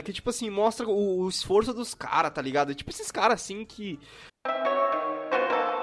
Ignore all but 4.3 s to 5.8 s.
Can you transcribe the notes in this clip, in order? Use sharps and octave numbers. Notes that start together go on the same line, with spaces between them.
C4 E5
F#4 C#5
D#3
B3 F4 F#4 C5
A#3 A4